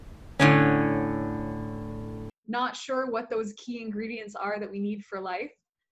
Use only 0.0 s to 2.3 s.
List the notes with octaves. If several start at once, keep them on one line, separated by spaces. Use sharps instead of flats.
A2 D3 C#4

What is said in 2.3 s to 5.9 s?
not sure what those key ingredients are that we need for life,